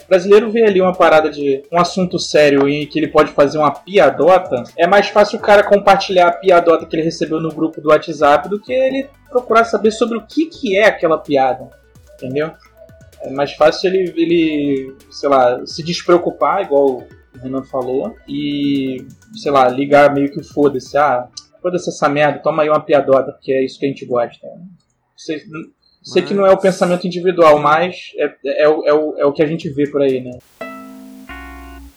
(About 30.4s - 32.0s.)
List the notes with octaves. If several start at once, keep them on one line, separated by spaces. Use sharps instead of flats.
G#3 C4 A#4 E5
B1 C#4 F4 F#4 A5